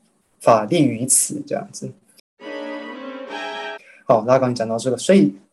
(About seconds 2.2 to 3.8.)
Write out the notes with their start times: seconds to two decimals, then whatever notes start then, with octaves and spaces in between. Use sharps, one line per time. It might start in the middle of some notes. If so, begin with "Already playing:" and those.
2.41 A#3 D4 D#4 G#4 C#5 B5
2.92 C4 C#4
3.29 D4 G#4 E5 G5 G#5 A#5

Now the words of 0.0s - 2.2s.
法立于此这样子，